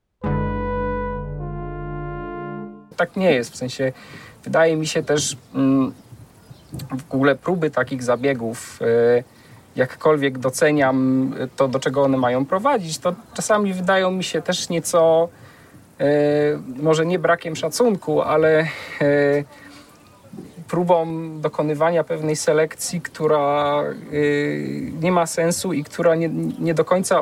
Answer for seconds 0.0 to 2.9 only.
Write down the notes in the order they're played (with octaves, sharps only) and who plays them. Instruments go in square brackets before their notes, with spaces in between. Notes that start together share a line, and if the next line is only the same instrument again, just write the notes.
[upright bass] F#1 E4 [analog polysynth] D3 G#3 [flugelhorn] B4
[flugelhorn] F4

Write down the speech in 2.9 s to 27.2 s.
tak nie jest. W sensie wydaje mi się też mm, w ogóle próby takich zabiegów, e, jakkolwiek doceniam to, do czego one mają prowadzić, to czasami wydają mi się też nieco e, może nie brakiem szacunku, ale e, próbą dokonywania pewnej selekcji, która y, nie ma sensu i która nie, nie do końca